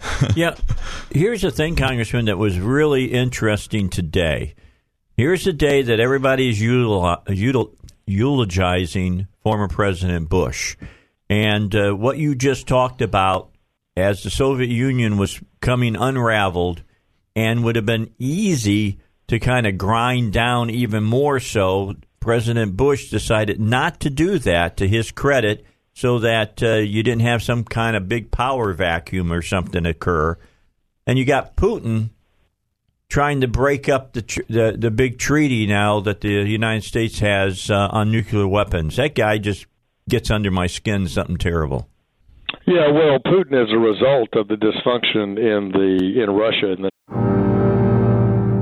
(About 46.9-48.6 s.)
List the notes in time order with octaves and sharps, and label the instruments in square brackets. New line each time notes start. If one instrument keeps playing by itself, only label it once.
[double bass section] B1 G2 A#2 D3 E3 G3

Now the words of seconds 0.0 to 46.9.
yeah. Here's the thing, Congressman, that was really interesting today. Here's the day that everybody is util- util- eulogizing former President Bush. And uh, what you just talked about as the Soviet Union was coming unraveled and would have been easy to kind of grind down even more so. President Bush decided not to do that to his credit so that uh, you didn't have some kind of big power vacuum or something occur. And you got Putin trying to break up the, tr- the, the big treaty now that the United States has uh, on nuclear weapons. That guy just gets under my skin something terrible. Yeah, well, Putin is a result of the dysfunction in the in Russia in the